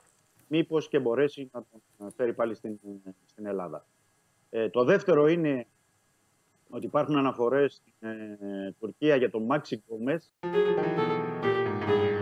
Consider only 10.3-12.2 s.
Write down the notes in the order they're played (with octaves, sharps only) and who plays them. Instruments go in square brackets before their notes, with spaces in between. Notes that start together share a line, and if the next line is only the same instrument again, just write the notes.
[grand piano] F3
[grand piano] F#3 [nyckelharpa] G#4
[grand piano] F3
D#3
E3
[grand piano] B2 [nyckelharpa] A4
[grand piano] A#2 [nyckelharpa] G4
[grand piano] G#2
G#2
[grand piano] G2 [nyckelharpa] G#4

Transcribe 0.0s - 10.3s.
μήπως και μπορέσει να τον φέρει πάλι στην, στην Ελλάδα. Ε, το δεύτερο είναι ότι υπάρχουν αναφορές στην ε, Τουρκία για τον Μάξι Γκόμε.